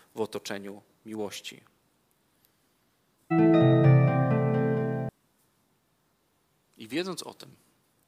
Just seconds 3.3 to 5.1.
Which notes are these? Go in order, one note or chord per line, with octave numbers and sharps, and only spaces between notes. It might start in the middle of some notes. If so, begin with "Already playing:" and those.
Already playing: E3 E5 F#5
A3
D#5
C3
C3 D5
C4
A3
C4
C4